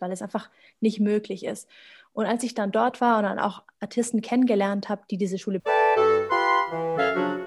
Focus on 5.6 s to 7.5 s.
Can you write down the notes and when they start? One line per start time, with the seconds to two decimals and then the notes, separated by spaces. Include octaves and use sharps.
5.66 A4 B4 D5 E5 G5 A5
5.96 G2 F#4 A4
6.30 F4 G4 B4 B5 C6
6.70 E3
6.98 F#2 F#3 C#4 A4 E5 F5
7.15 C#3 F3 F#3 D4 F#4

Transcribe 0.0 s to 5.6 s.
weil es einfach nicht möglich ist. Und als ich dann dort war und dann auch Artisten kennengelernt habe, die diese Schule